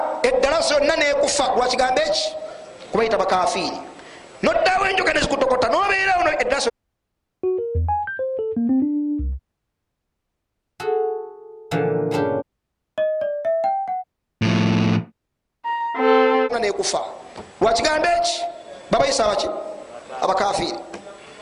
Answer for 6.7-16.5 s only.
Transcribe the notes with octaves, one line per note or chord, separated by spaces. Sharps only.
F#4
A#4
E2
G#5
G6
C5
A4
A#3
C4
D4
C2
F#4 G#4 A4
A#2 D3 E3 F3 A#3
G2 C#3 C#4 D4 G4
D#5
D5
E5
G5
F#5
A2 F3
A#5
C4 A4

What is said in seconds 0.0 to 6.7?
eddalasa yonna nekufa lwakigambo eki? Kubayita bakafiri noddawo enjoga nezikutokota nobeerawo eddalasa